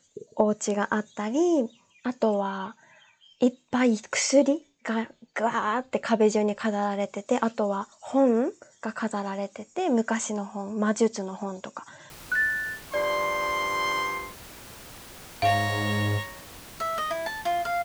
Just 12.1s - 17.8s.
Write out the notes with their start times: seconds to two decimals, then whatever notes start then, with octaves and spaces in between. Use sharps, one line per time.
12.32 F#6 A6
12.94 G2 F3 D5 C6
15.42 G#2 C#5 F5 A#5
16.80 E5
16.98 D#5
17.11 E4
17.26 A5
17.45 F4
17.65 F5